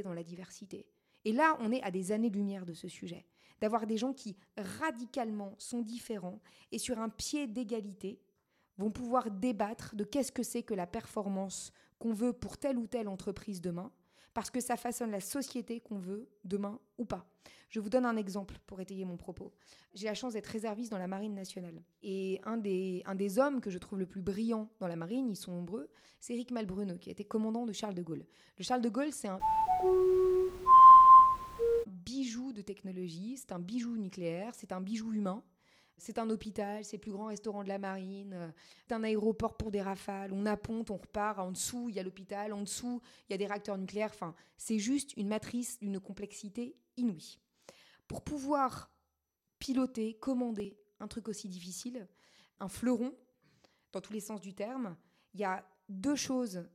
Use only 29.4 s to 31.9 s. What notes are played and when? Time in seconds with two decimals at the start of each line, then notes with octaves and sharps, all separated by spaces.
29.43 A5
29.68 F#5
29.82 F#4
30.67 C6
31.59 A#4